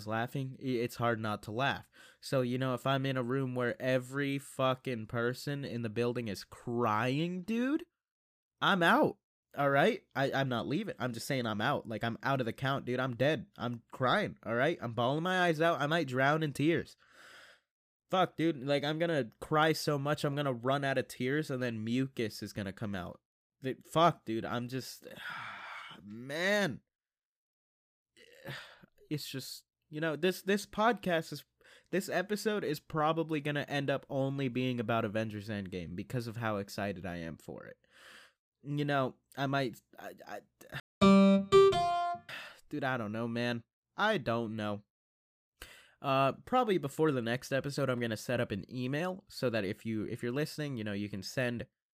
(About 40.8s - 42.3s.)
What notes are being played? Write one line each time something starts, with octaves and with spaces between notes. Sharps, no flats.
G3
G4
F4